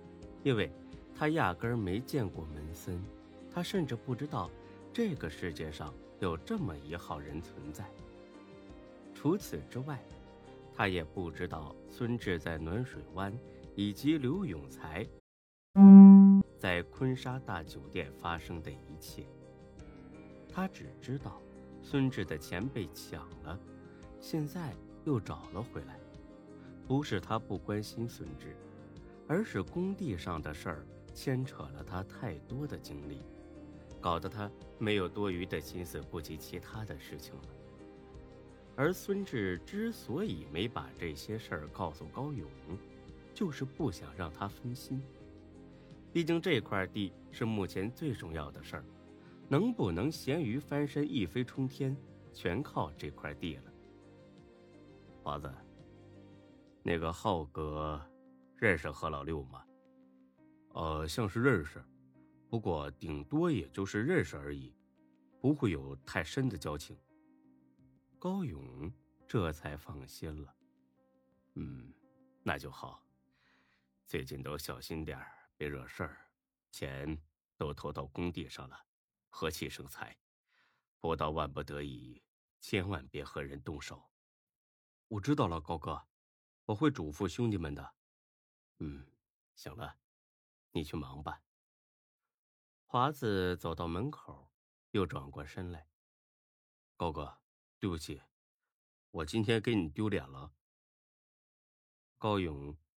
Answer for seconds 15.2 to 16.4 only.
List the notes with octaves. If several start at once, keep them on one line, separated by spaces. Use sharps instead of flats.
G3